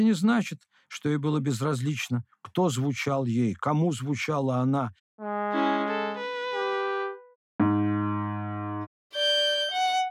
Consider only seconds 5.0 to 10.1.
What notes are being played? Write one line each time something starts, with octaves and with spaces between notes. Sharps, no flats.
G#3
C#4 E4
A4
B4
G4
G#2
D5 G6
F#5